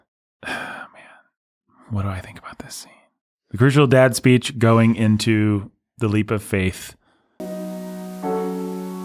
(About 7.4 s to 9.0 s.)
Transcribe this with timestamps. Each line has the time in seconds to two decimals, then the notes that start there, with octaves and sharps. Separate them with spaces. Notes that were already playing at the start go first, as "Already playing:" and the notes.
Already playing: F#3 B3 D#4
8.23 F#3 C#4 F#4 A4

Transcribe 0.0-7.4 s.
man, what do I think about this scene? The crucial dad speech going into the leap of faith.